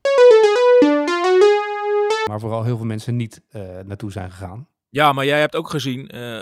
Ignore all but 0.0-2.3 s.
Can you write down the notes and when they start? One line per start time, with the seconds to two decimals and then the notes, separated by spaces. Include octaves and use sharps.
0.05 C#5
0.18 B4
0.31 A4
0.43 G#4
0.56 B4
0.82 D4
1.08 F4
1.24 F#4
1.41 G#4
2.10 A4